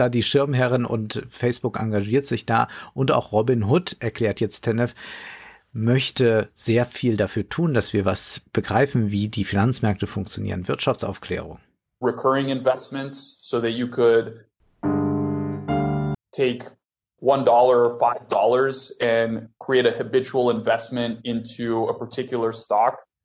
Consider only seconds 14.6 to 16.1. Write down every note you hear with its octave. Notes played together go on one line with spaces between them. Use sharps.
G2 D3 G#3
D2 D3 G3 F5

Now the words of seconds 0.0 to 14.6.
da die Schirmherrin und Facebook engagiert sich da und auch Robin Hood erklärt jetzt Tenef möchte sehr viel dafür tun, dass wir was begreifen, wie die Finanzmärkte funktionieren. Wirtschaftsaufklärung. recurring investments so that you could